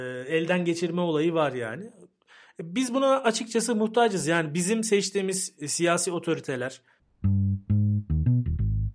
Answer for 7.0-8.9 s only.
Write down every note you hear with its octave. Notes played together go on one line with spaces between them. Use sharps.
G2
G#2
D#2
B2
D#1
G#1